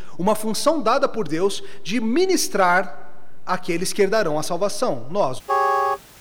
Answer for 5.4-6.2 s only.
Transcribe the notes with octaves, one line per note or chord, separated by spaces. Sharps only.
G4 G#4 C#5